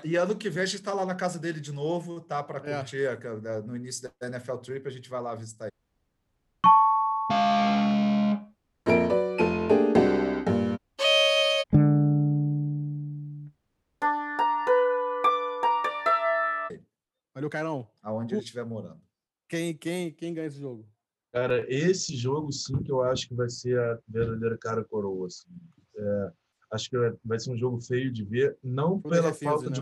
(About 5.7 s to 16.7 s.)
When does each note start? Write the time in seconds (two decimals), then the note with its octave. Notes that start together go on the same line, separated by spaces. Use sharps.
6.64 A5 C#6
7.30 G#3 F5
8.86 A#1 F2 A#4 E5 D7
9.09 F#3 B4 D5
9.38 F1 F3 A4 D#7
9.69 A3 A#3 D4 G4 G#4
9.95 C2 G3 G#3 C4 D4 F#4
10.47 G2 A#2
10.99 C#5 D#5
11.73 D3 G#3
14.02 D4
14.39 A#5
14.67 B4
15.24 D6
15.63 A#5
15.84 D5
16.06 E5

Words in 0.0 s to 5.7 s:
e ano que vem a gente está lá na casa dele de novo, tá? Para é. curtir é. no início da NFL Trip, a gente vai lá visitar